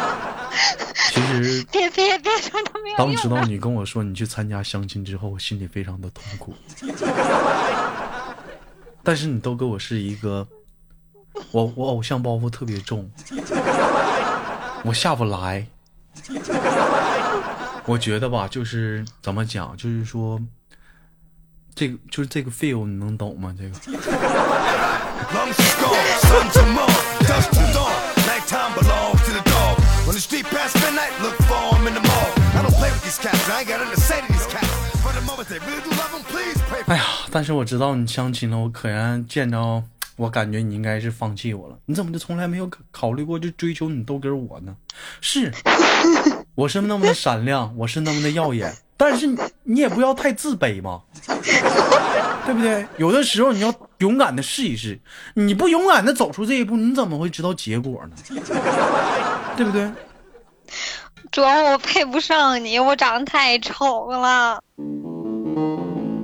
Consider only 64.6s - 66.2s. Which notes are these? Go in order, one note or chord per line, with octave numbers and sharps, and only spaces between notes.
D2
E2
A2
D#2
D#3
F2
A1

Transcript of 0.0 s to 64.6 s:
其实别别别说他没有当知。道你跟我说你去参加相亲之后，我心里非常的痛苦。但是你都给我是一个，我我偶像包袱特别重，我下不来。我觉得吧，就是怎么讲，就是说，这个就是这个 feel，你能懂吗？这个哎呀，但是我知道你相亲了，我可然见着，我感觉你应该是放弃我了。你怎么就从来没有考考虑过就追求你豆哥我呢？是，我是那么的闪亮，我是那么的耀眼，但是你也不要太自卑嘛，对不对？有的时候你要勇敢的试一试，你不勇敢的走出这一步，你怎么会知道结果呢？对不对？主要我配不上你， 我长得太丑了。